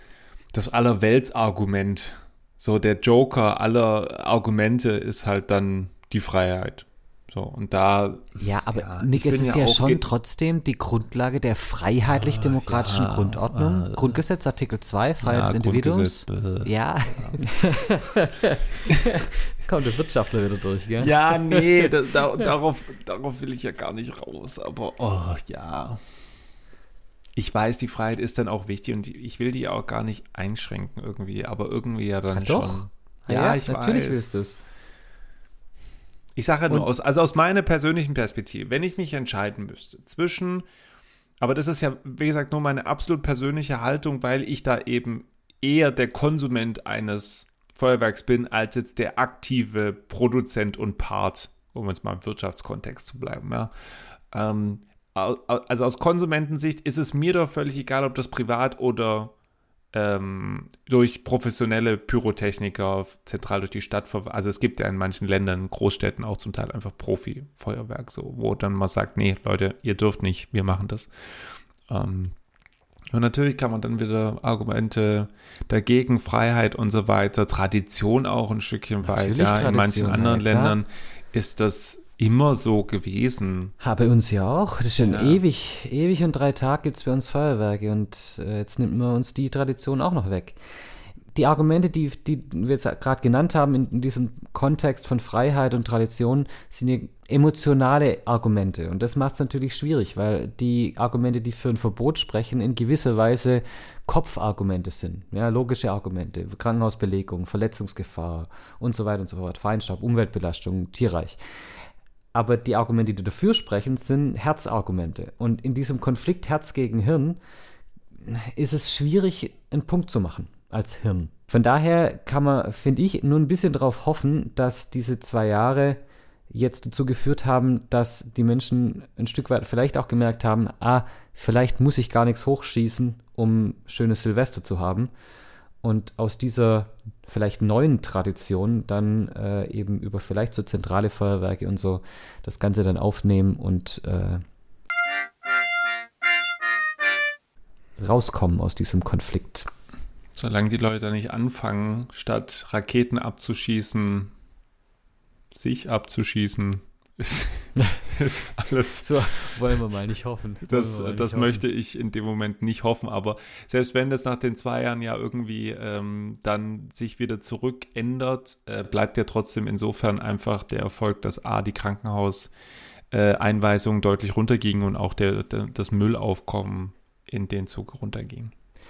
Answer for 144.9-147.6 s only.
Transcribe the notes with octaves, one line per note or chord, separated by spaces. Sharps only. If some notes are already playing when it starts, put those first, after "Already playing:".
Already playing: F5
A#3 D4 G4
G3 C4 G4 F5
A#3 F4
C4 F4 F5
A#3 F4 D#5
G3 D4 F4 D5